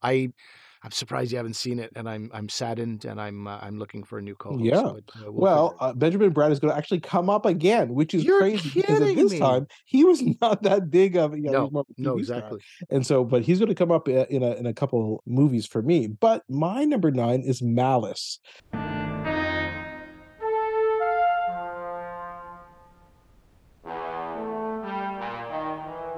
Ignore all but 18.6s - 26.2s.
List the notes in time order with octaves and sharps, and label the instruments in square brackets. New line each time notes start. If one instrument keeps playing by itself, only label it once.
[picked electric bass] G1 D#3 A3 [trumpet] D4
[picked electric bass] F2 [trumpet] D#4
[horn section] A4
F5
F3
[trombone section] E2
A3
G3
A#2
D#3
E3